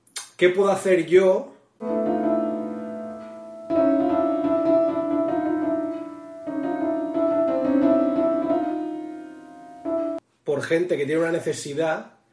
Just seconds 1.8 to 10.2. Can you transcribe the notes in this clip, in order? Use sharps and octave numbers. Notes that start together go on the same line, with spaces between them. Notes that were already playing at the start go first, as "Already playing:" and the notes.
Already playing: A3 B3
D4 E4
D#4 F4
D4 E4
E4
C#4 D#4
F4
D4 E4
D4 E4
D4 E4
D4 E4
D4 E4
D#4 F4
D#4 F4
D4 E4
C#4 D#4
D#4 F4
D4 E4
D4 E4
D4 E4
C4 D4
C#4 D#4
D4 E4
D4 E4
E4
D#4 F4
D4 E4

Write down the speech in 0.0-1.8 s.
¿qué puedo hacer yo